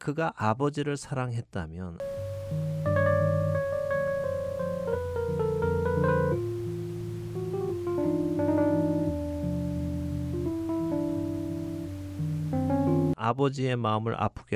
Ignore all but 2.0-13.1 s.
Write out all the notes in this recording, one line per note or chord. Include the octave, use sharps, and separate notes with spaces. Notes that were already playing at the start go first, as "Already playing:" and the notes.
Already playing: C#5
G2
D#3
G2 D5
C#5
D5
D#3
F#2 C#5
D5
D3 F3 C#5
C#5
F#2 C5
D3 F3 C5
A#4
F2 B4
A#4
D3 F3
A4
F2 A#4
B4
D3 F3
C5
B4
A2 F4
E3
A2
E3 F#4
G4
F#4
G2 F4
F4
D4
E3 D#4
G2 D4
D#4
D4
E3
E2
C3 F3
E2
C3 F3
F4
G2 E4
E4
E3
D4
G2
E3
F#2
D#3
F#2 C4
C#4
D#3 F4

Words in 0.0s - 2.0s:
그가 아버지를 사랑했다면